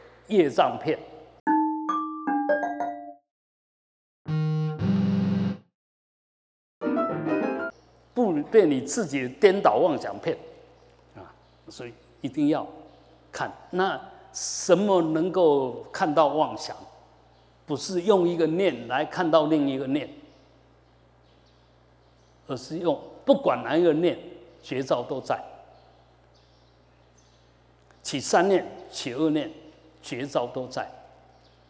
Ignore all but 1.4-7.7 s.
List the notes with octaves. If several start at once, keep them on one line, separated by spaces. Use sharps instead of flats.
D#4
D6
D4
D5
F5
F5
D#3
G#2 C3 F3 G3
B3 D4 D#4 A#4 D5
A#2 E5 E6
A2 D#3 F3
D4 D#4 F4 G4 B4 D#5
A3 A#3 C4 G4 C5 G#5
E4 F6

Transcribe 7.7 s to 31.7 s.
不被你自己的颠倒妄想骗啊！所以一定要看。那什么能够看到妄想？不是用一个念来看到另一个念。而是用不管哪一个念，绝招都在。起三念，起恶念，绝招都在。